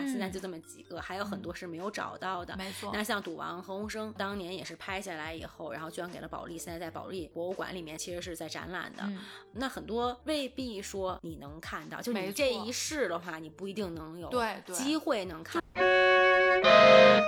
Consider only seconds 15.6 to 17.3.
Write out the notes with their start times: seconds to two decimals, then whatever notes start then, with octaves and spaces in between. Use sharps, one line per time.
15.77 F#4 C#5
16.64 G#3 A#3 C5 D#5 E5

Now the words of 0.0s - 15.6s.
现在就这么几个，还有很多是没有找到的。没错。那像赌王何鸿燊当年也是拍下来以后，然后捐给了保利，现在在保利博物馆里面其实是在展览的。那很多未必说你能看到，就你这一世的话，你不一定能有对机会能看。